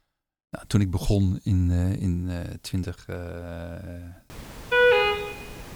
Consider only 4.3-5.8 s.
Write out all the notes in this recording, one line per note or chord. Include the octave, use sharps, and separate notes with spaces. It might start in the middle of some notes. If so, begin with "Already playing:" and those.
B4
G#4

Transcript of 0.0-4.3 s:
Nou, toen ik begon in, eh, in eh 20, eh, eh,